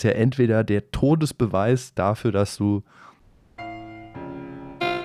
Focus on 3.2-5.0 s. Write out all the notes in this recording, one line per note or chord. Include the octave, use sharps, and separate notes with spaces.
A2 F5 C7
F1 F2 C#3
C2 C4 F4